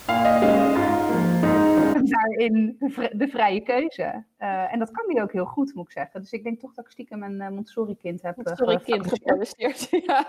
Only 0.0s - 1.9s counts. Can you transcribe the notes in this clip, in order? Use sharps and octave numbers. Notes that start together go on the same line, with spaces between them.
A#2 F5
D#5
G#3 C#4 F5
D#5
G#2 F4
F3 A#3
G#2 D#4
D#3 G#3 C#4 F4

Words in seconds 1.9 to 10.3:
hem daarin de vrije keuze. Uh, en dat kan hij ook heel goed, moet ik zeggen. Dus ik denk toch dat ik stiekem een Montessori-kind heb Montessori-kind geproduceerd, ja.